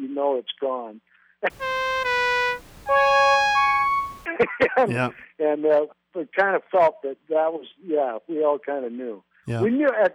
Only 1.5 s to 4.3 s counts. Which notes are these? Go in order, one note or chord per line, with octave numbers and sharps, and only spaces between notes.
C5
B4
C#5 G#5
C#6